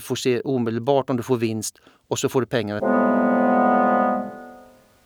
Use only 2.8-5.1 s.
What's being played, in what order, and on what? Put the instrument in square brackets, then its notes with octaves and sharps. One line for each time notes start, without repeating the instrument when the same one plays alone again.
[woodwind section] A2 C3 F3 G3 G#3 B3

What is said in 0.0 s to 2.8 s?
får se omedelbart om du får vinst och så får du pengarna